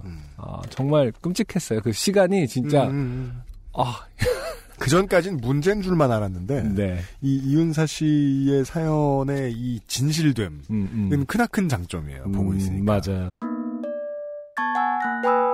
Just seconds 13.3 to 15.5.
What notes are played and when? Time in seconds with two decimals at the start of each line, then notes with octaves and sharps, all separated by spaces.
13.42 A#3 B3 D#4
13.84 D5
14.57 B3 A5 C#6 G#6 A6
14.75 F#5 G#5 E6
15.00 A#3 F#6 A#6
15.23 B4 G5 G#5 B5 D#6 E6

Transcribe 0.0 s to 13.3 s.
음. 아, 정말 끔찍했어요. 그 시간이 진짜 음, 음. 아, 그 전까진 문제인 줄만 알았는데 네, 이 이윤사 씨의 사연의 이 진실됨은 음, 음. 크나큰 장점이에요. 보고 음, 있으니까. 맞아요.